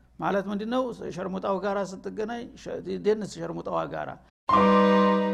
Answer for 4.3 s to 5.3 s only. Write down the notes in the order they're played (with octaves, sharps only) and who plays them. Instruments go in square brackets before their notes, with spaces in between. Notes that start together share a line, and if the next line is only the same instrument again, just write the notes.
[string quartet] G3 D#4 B4 [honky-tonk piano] C6 D6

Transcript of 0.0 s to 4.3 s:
ማለት ምንድነው? ሸርሙጣው ጋር ስትገናኝ ደንስ ሸርሙጣዋ ጋር